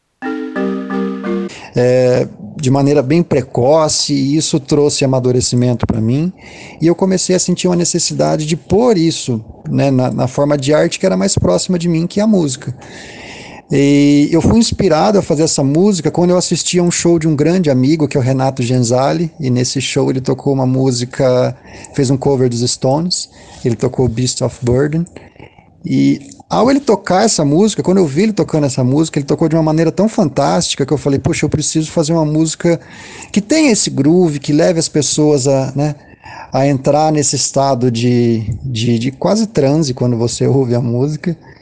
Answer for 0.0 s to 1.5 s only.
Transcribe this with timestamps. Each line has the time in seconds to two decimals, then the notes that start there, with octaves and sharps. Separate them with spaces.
0.22 C4 D#4 A4
0.56 G3 C4 G4 A#4
0.90 G3 C4 G4 A#4
1.24 G3 A#3 F4 A#4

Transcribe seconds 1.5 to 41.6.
é, de maneira bem precoce, e isso trouxe amadurecimento para mim. E eu comecei a sentir uma necessidade de pôr isso né, na, na, forma de arte que era mais próxima de mim, que é a música. E eu fui inspirado a fazer essa música quando eu assisti a um show de um grande amigo, que é o Renato Genzali, e nesse show ele tocou uma música, fez um cover dos Stones, ele tocou Beast of Burden. E ao ele tocar essa música, quando eu vi ele tocando essa música, ele tocou de uma maneira tão fantástica que eu falei, poxa, eu preciso fazer uma música que tenha esse groove, que leve as pessoas a, né, a entrar nesse estado de, de, de quase transe quando você ouve a música.